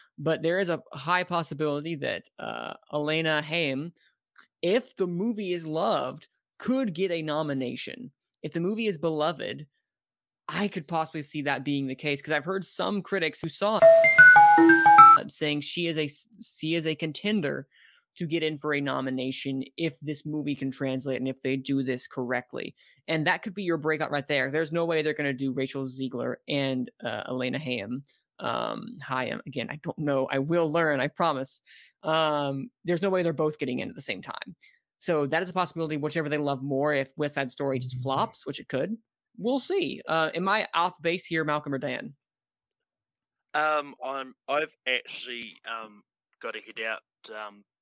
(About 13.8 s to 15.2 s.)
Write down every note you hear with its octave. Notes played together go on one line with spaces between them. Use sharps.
E5
C7
F#6
G#5
E4
G6
G#5
E6